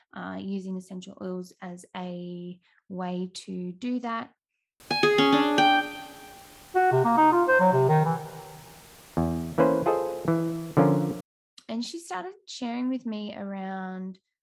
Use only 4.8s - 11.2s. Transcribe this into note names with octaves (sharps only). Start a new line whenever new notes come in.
G#5
G#4
C#4
D4
G5
F#4
C3
A#3
D#4
F4
C5
F#3
C3
D#3
E3
E2
E3 A#3 C#4 B4 C5
F4 G#4 A4 C5 D#5
E3
D3 F3 C#4 F4 A#4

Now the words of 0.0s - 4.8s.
uh, using essential oils as a way to do that.